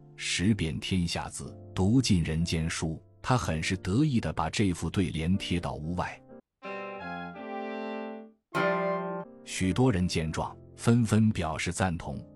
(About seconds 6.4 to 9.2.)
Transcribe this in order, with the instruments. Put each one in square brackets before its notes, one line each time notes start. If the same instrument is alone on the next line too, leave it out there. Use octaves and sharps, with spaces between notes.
[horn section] B2 G3 C4
[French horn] F2 [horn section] C4 F5 G#5
[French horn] A3 [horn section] C4 D4 G4
[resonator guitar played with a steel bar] F3 G3 [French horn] E4 [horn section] D5 B5 C6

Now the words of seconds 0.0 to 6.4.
：“识遍天下字，读尽人间书。”他很是得意地把这副对联贴到屋外。